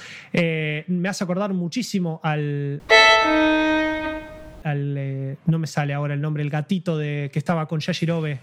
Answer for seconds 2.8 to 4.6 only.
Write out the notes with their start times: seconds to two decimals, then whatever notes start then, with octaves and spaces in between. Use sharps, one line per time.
2.90 A4 E5
3.24 D#4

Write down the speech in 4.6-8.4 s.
al, eh, no me sale ahora el nombre, el gatito de, que estaba con Yashirobe